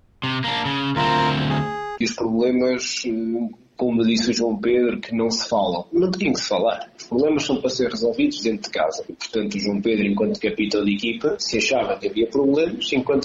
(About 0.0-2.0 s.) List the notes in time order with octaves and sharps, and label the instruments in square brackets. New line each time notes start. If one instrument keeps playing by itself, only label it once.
[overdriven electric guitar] C3
A#3 D4
C#3
[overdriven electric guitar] D2 C4 [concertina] F4 A#4
[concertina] G#4